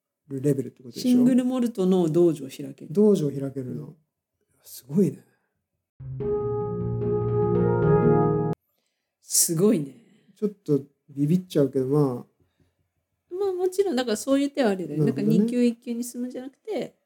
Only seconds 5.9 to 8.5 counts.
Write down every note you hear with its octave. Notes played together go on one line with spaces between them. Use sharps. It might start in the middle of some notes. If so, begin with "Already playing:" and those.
C3
A#3 G#4
A#2
F3
A#2
A#3 G#4
A#2
G#4
F3
A#4
A#2
D#3 G#4
A#3
A#3